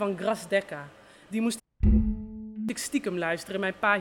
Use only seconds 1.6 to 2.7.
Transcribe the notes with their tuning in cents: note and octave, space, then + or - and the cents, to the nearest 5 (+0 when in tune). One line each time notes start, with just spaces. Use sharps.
A3 -25